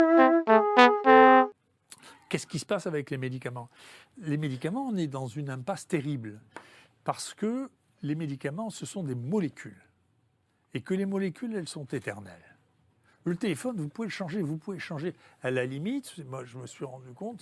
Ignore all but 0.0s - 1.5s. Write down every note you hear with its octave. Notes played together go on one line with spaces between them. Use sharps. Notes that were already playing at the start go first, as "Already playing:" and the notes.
Already playing: E4
C4
A3 G#4
B3
C4 A4
G#4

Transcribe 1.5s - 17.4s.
qu'est-ce qui se passe avec les médicaments? Les médicaments, on est dans une impasse terrible, parce que les médicaments, ce sont des molécules, et que les molécules, elles sont éternelles. Le téléphone, vous pouvez le changer, vous pouvez changer. À la limite, moi, je me suis rendu compte